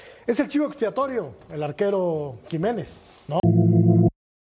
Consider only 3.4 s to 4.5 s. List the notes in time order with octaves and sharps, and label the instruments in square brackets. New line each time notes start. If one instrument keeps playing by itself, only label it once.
[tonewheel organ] A2 E3 F3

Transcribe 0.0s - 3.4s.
Es el chivo expiatorio, el arquero Jiménez, ¿no?